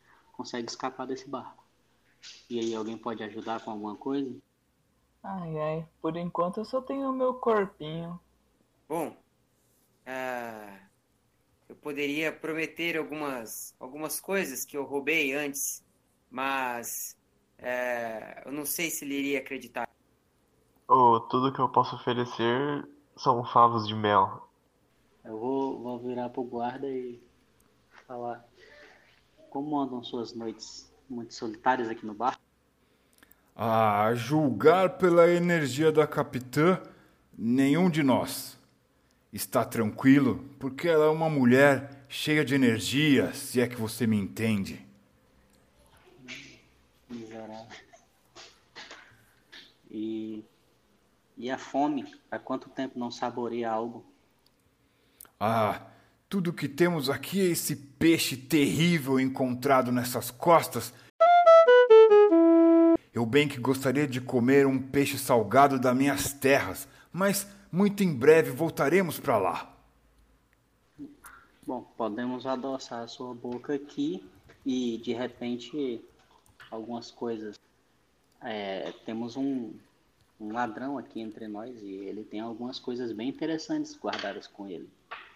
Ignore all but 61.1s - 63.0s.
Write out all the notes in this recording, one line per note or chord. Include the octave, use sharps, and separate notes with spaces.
E5
F5
E5
B4
A4
G#4
E4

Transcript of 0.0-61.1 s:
consegue escapar desse barco. E aí, alguém pode ajudar com alguma coisa? Ai, ai, por enquanto eu só tenho o meu corpinho. Bom, ah, eu poderia prometer algumas, algumas coisas que eu roubei antes, mas é, eu não sei se ele iria acreditar. Oh, tudo que eu posso oferecer são favos de mel. Eu vou, vou virar pro guarda e falar como andam suas noites muito solitárias aqui no bar. A julgar pela energia da capitã, nenhum de nós está tranquilo, porque ela é uma mulher cheia de energia, se é que você me entende. Miserável. E, e a fome? Há quanto tempo não saboreia algo? Ah, tudo que temos aqui é esse peixe terrível encontrado nessas costas.